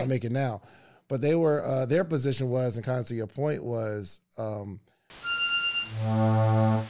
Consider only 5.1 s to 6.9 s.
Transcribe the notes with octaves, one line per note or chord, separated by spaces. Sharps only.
F6
A2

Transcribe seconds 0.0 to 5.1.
I'm making now. But they were uh, their position was, and kind of to your point was, um,